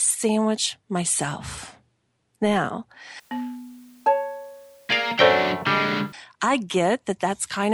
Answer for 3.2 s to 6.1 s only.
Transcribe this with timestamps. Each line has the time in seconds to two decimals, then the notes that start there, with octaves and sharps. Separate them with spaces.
3.31 B3
4.06 C#5 A5
4.90 A#3 G#4 A#4 D5 F5
5.19 F#2 F#3 A3 D4 A4 C5 D5 G5
5.67 D3 G3 G#3